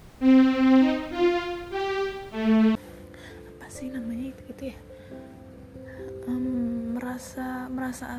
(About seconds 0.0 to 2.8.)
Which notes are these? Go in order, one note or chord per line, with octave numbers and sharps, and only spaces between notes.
C4
D#4
F4
G4
A3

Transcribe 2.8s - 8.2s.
Apa sih namanya itu gitu ya um, merasa merasa